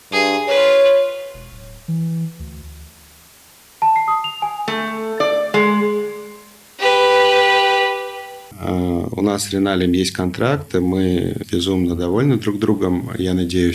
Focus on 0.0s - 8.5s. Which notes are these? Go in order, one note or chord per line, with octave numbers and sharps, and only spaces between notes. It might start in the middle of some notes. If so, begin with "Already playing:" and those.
G2 G#4
F4 B4 C#5
E1
D1
E3
D2
A5
C7
D#6
F7
G#5
A3
D5
G#3
G4 B4